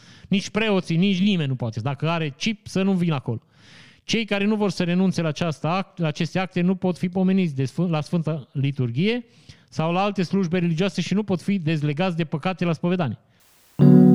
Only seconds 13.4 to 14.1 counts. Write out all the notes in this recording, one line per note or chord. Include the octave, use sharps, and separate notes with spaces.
D3 F#3 B3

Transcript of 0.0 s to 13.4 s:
Nici preoții, nici nimeni nu poate. Dacă are chip, să nu vină acolo. Cei care nu vor să renunțe la, această act, la aceste acte nu pot fi pomeniți de Sfânt, la Sfânta Liturghie sau la alte slujbe religioase și nu pot fi dezlegați de păcate la spovedanie.